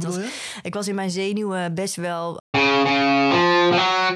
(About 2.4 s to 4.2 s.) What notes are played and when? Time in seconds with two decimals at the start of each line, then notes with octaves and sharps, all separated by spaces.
2.54 C#3
2.86 C#3
3.31 F3
3.72 F3
3.77 F#3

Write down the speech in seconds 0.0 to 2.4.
Was, ik was in mijn zenuwen best wel...